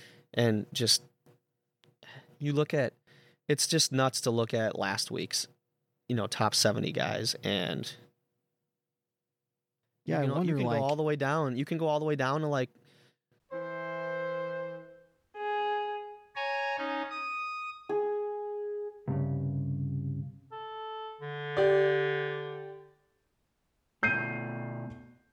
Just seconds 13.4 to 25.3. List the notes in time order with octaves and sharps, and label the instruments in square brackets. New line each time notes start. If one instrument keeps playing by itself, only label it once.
[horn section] E3 C5
[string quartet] G#4
[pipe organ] C#5 G#5 A#5
C#4 D#4
D#6
[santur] G#4
[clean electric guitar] C2 G2 A#2 C#3
[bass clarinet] A4
D3
[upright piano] G4 D5
[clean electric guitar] B2 A3 [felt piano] G6 C7 D#7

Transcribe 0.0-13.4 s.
and just you look at it's just nuts to look at last week's, you know, top 70 guys and Yeah, you, know, I wonder, you can like, go all the way down. You can go all the way down to like